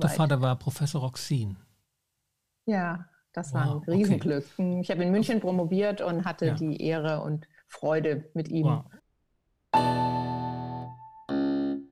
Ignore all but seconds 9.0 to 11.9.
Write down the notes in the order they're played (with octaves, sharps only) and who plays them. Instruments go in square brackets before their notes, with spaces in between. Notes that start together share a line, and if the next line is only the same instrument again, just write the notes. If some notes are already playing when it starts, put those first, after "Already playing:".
[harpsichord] E2 B2 D5 [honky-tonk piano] A5
[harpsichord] C#2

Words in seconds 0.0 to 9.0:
Doktorvater war Professor Roxin. Ja, das war wow, ein Riesenglück. Okay. Ich habe in München promoviert und hatte ja. die Ehre und Freude, mit ihm, wow.